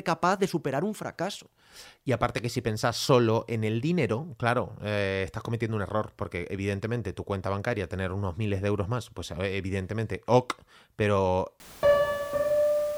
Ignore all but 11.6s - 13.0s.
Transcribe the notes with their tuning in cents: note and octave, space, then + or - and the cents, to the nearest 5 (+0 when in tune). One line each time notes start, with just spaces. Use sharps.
D5 -35
D5 +15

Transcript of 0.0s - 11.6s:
capaz de superar un fracaso. Y aparte que si pensás solo en el dinero, claro, eh, estás cometiendo un error, porque evidentemente tu cuenta bancaria, tener unos miles de euros más, pues eh, evidentemente, ok, pero